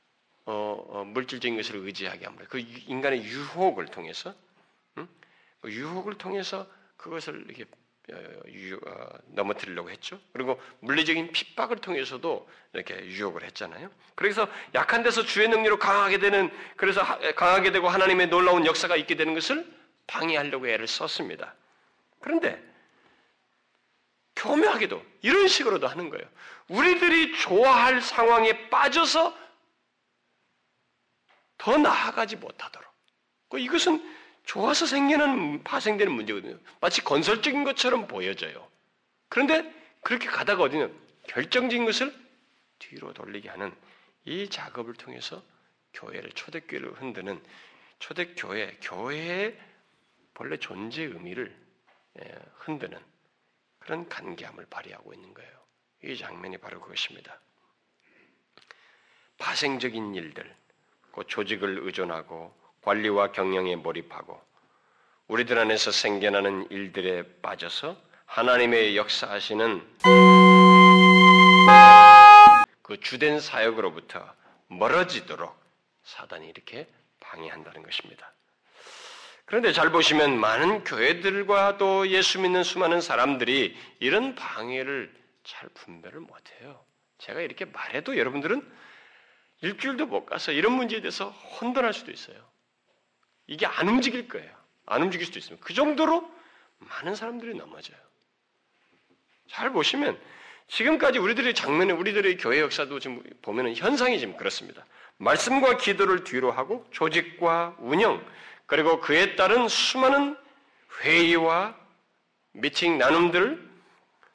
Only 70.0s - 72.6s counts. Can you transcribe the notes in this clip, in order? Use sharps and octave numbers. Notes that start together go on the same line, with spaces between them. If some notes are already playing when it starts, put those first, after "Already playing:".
F#3 F#4 B4 C6
C5 G#5 D#6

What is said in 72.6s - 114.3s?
그 주된 사역으로부터 멀어지도록 사단이 이렇게 방해한다는 것입니다. 그런데 잘 보시면 많은 교회들과 또 예수 믿는 수많은 사람들이 이런 방해를 잘 분별을 못해요. 제가 이렇게 말해도 여러분들은 일주일도 못 가서 이런 문제에 대해서 혼돈할 수도 있어요. 이게 안 움직일 거예요. 안 움직일 수도 있습니다. 그 정도로 많은 사람들이 넘어져요. 잘 보시면 지금까지 우리들의 장면에 우리들의 교회 역사도 지금 보면은 현상이 지금 그렇습니다. 말씀과 기도를 뒤로 하고 조직과 운영 그리고 그에 따른 수많은 회의와 미팅 나눔들